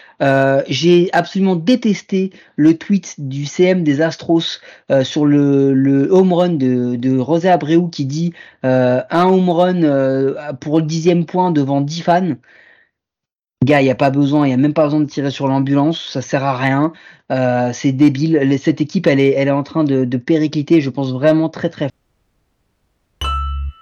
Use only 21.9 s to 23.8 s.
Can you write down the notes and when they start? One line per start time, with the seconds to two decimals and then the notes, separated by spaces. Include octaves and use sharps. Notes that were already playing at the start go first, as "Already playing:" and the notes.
23.21 C#2 E6 F#7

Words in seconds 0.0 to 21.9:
Euh, j'ai absolument détesté le tweet du CM des Astros euh, sur le, home run de, de José Abreu qui dit euh, un home run pour le dixième point devant 10 fans. Gars, il n'y a pas besoin, il n'y a même pas besoin de tirer sur l'ambulance, ça sert à rien, c'est débile. Cette équipe, elle est, elle est en train de, péricliter, je pense vraiment très très